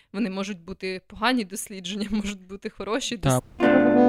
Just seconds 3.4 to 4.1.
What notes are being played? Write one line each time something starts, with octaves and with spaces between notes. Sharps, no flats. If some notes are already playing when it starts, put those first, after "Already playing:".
B2 A3 B3 D4 F4
C4
B3
B3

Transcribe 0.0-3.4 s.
Вони можуть бути погані дослідження, можуть бути хороші дослідження.